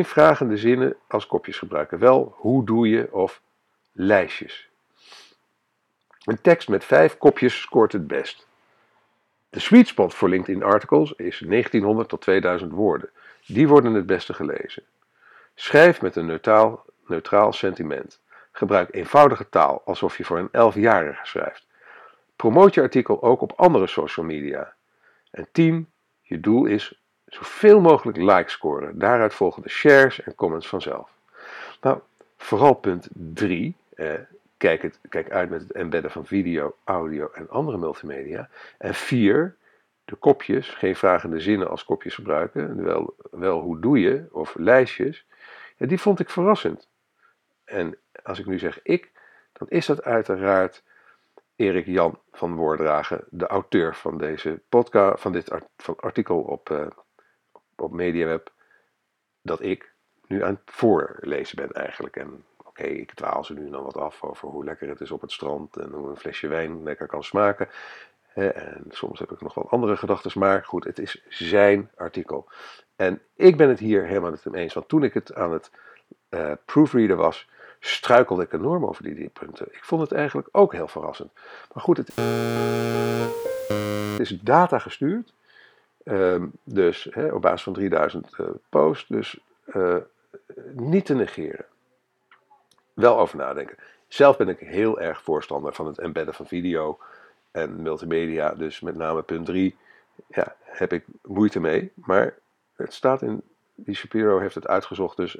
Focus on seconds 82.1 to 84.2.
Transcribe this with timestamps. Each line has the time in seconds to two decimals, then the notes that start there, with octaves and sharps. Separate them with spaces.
82.18 A#2 G#4
82.56 G#4
82.94 G#4
83.19 A#4
83.45 C5
83.70 G#2 C5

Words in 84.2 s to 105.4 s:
is data gestuurd. Um, dus op basis van 3000 uh, posts. Dus uh, niet te negeren. Wel over nadenken. Zelf ben ik heel erg voorstander van het embedden van video en multimedia. Dus met name punt 3 ja, heb ik moeite mee. Maar het staat in, die Shapiro heeft het uitgezocht. Dus